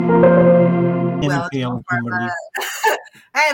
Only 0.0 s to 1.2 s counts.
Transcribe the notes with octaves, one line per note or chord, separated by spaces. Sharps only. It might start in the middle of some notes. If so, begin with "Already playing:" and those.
Already playing: C3 F3 A#3 F4
A#4
C5
C5